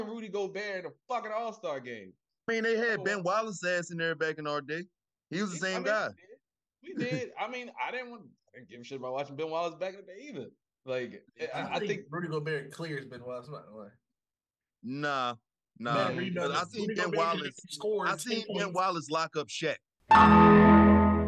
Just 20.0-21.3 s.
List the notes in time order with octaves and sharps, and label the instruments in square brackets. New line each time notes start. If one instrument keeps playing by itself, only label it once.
[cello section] E2 G#3 [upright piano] A5 D#6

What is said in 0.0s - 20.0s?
Rudy Gobert in the fucking All Star game. I mean, they had. Ben Wallace ass in there back in our day. He was the I same mean, guy. We did. We did. I mean, I didn't want. I didn't give a shit about watching Ben Wallace back in the day either. Like, I, I think Rudy Gobert clears Ben Wallace. I'm not gonna lie. Nah, nah. Man, rebound. I seen Ben Wallace. scored I 10 seen Ben. Wallace lock up Shaq.